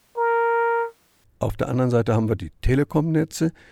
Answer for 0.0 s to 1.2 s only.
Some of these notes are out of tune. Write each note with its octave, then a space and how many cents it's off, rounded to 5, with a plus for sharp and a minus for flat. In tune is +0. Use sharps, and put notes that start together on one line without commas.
A#4 -5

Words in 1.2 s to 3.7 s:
Auf der anderen Seite haben wir die Telekom-Netze,